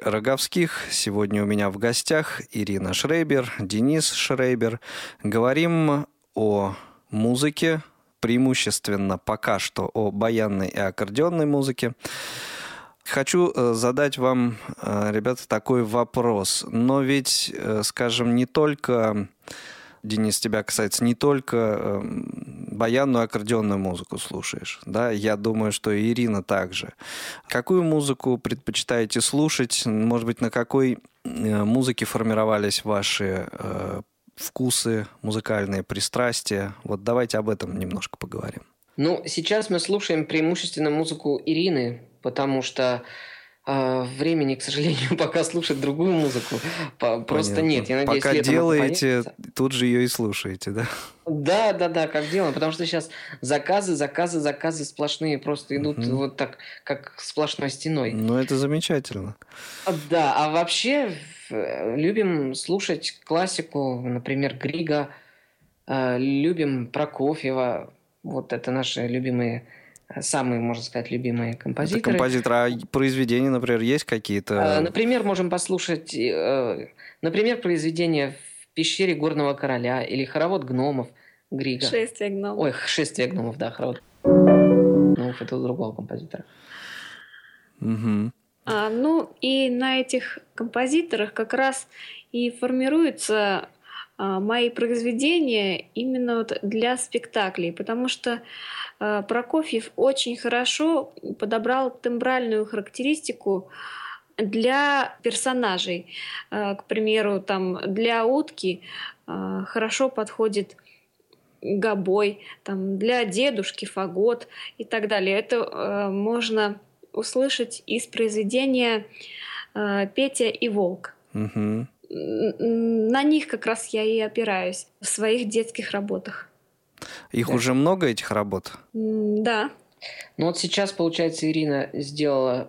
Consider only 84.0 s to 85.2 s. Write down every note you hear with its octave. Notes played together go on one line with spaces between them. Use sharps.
E2 D3 F#3 C#5
D5
B4
D3 F#3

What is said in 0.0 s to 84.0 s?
Роговских. Сегодня у меня в гостях Ирина Шрейбер, Денис Шрейбер. Говорим о музыке, преимущественно пока что о баянной и аккордеонной музыке. Хочу э, задать вам, э, ребята, такой вопрос. Но ведь, э, скажем, не только Денис, тебя касается не только эм, баянную аккордеонную музыку слушаешь, да, я думаю, что и Ирина также. Какую музыку предпочитаете слушать? Может быть, на какой э, музыке формировались ваши э, вкусы, музыкальные пристрастия? Вот давайте об этом немножко поговорим. Ну, сейчас мы слушаем преимущественно музыку Ирины, потому что времени, к сожалению, пока слушать другую музыку просто Понятно. нет. Я надеюсь, пока делаете, тут же ее и слушаете, да? Да, да, да, как делаем, потому что сейчас заказы, заказы, заказы сплошные просто идут угу. вот так, как сплошной стеной. Ну, это замечательно. Да, а вообще любим слушать классику, например, Грига, а, любим Прокофьева, вот это наши любимые самые, можно сказать, любимые композиторы. Это композитор, а произведения, например, есть какие-то? А, например, можем послушать, э, например, произведения в пещере горного короля или хоровод гномов Грига. Шествие гномов. Ой, шествие гномов, да, хоровод